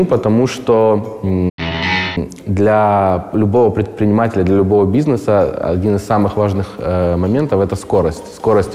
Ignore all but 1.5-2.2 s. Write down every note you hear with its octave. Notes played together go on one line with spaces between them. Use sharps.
E2
E2
F#2